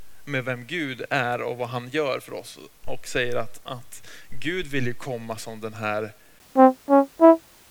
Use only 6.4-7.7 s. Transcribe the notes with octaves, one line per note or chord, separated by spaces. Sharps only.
C4
C#4
E4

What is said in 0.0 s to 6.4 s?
med vem Gud är och vad han gör för oss. Och säger att, att Gud vill ju komma som den här